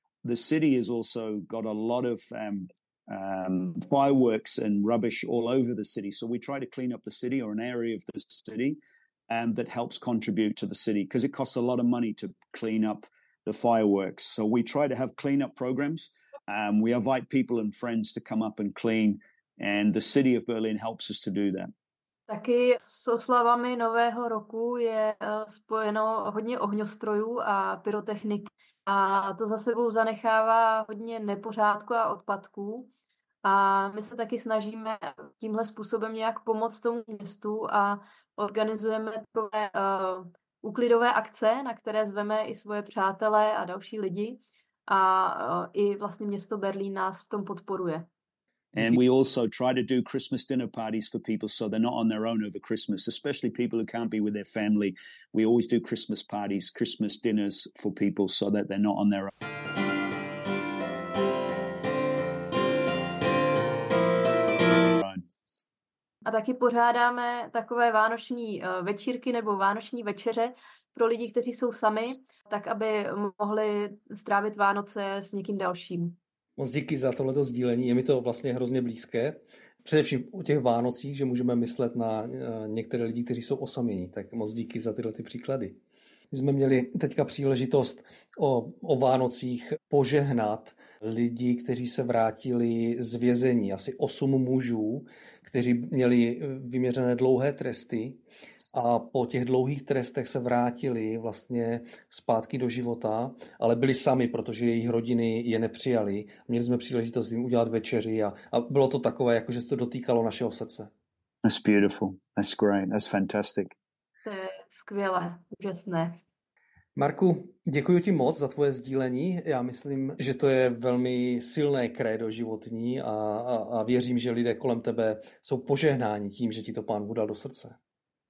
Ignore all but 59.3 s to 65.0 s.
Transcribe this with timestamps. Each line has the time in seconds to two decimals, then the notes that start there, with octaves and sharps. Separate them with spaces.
59.41 D3 F5
59.65 F5
59.76 G3 D4 F4
59.88 F5
60.11 D3 D5
60.45 G3 D4 F4
60.80 F2 E5
61.14 D3 G3 C4 F4
61.49 F2
61.84 D3 G3 C4 F4
62.18 F2
62.52 D3 G3 C4 F4
62.87 F2 F5
63.21 D3 G3 C4 F4
63.56 A#2
63.90 F3 A#3 E4
64.25 A#2 E5
64.48 D5
64.59 F3 A#3 E4
64.71 D5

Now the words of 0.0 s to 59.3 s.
The city has also got a lot of um, um, fireworks and rubbish all over the city. So we try to clean up the city or an area of the city um, that helps contribute to the city because it costs a lot of money to clean up the fireworks. So we try to have cleanup programs. Um, we invite people and friends to come up and clean, and the city of Berlin helps us to do that. Taky s oslavami Nového roku je uh, spojeno hodně ohňostrojů a pyrotechniky. A to za sebou zanechává hodně nepořádku a odpadků. A my se taky snažíme tímhle způsobem nějak pomoct tomu městu a organizujeme takové uh, uklidové akce, na které zveme i svoje přátelé a další lidi. A uh, i vlastně město Berlín nás v tom podporuje. And we also try to do Christmas dinner parties for people so they're not on their own over Christmas, especially people who can't be with their family. We always do Christmas parties, Christmas dinners for people so that they're not on their